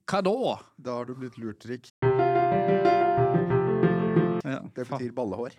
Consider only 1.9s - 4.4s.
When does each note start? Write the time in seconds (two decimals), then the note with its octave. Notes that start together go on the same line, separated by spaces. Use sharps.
2.02 C3
2.19 F4
2.35 F4
2.52 G3
2.68 G3
2.85 F4
3.01 F4
3.17 C3
3.34 F3
3.50 C3
3.67 A3
3.83 F3
4.00 A3
4.16 F3